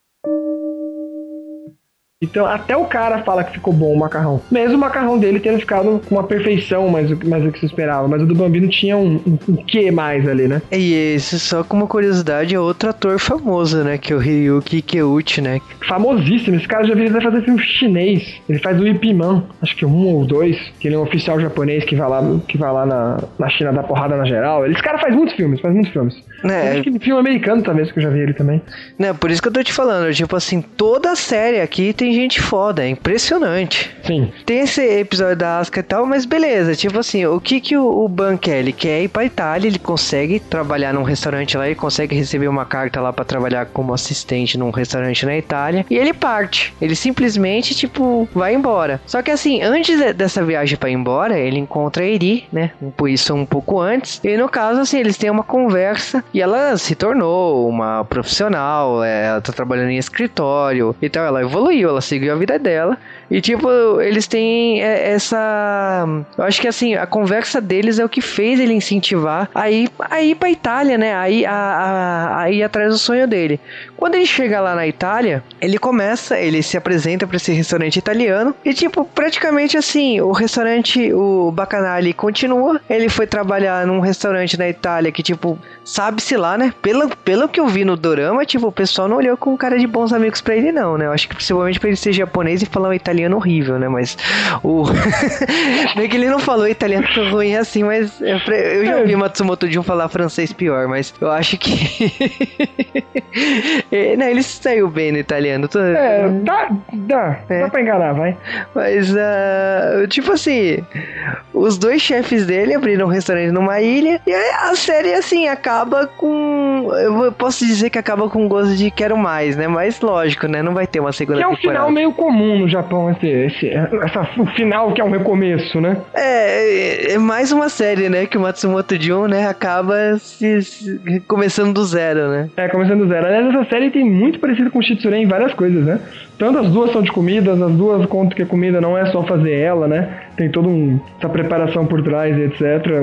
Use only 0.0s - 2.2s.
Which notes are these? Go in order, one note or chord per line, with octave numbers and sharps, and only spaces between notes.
D#4 D5